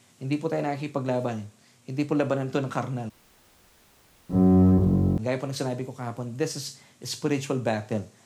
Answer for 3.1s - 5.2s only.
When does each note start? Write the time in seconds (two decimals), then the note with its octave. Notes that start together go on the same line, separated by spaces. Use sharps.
4.31 F#2
4.83 F#1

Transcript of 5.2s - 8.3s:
Gaya po ng sinabi ko kahapon, this is a spiritual battle.